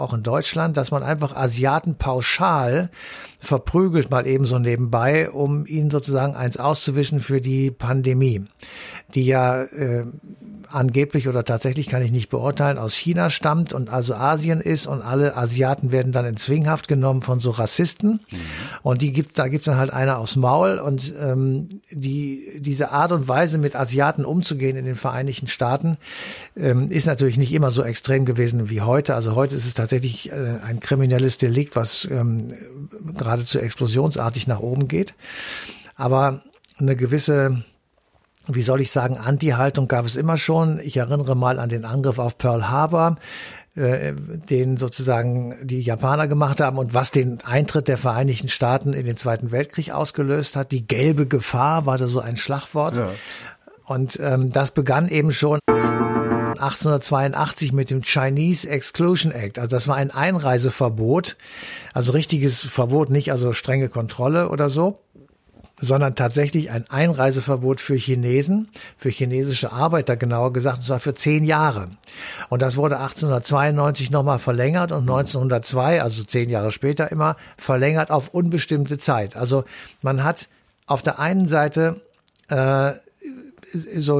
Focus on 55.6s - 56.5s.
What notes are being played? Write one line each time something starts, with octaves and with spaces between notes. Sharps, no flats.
A#2 A4
A#2
A#2
A#2
A#2